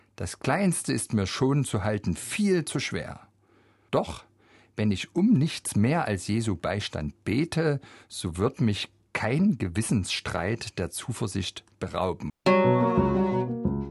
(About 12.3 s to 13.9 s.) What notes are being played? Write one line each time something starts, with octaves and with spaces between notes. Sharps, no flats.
F#3 G3
B2
A#3
C#2
G3
B2
A#3
C#2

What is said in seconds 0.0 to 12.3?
Das Kleinste ist mir schon zu halten viel zu schwer. Doch, wenn ich um nichts mehr als Jesu Beistand bete, so wird mich kein Gewissensstreit der Zuversicht berauben.